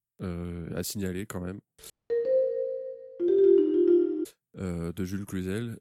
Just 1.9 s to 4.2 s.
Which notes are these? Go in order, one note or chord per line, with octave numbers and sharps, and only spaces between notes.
A#4
C5
F4
G4
G4
F4
D#4
F4
F4